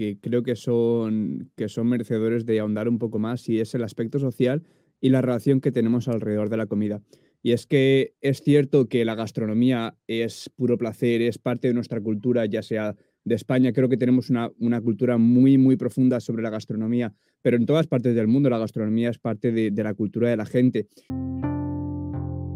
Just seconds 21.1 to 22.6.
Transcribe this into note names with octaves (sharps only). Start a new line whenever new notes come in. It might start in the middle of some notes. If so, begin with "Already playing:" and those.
Already playing: F2 C3 C4
F2 C3 D4
F2 C3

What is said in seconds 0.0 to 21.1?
creo que son, que son merecedores de ahondar un poco más y es el aspecto social y la relación que tenemos alrededor de la comida. Y es que es cierto que la gastronomía es puro placer, es parte de nuestra cultura, ya sea de España. Creo que tenemos una, cultura muy, muy profunda sobre la gastronomía, pero en todas partes del mundo la gastronomía es parte de, de la cultura de la gente.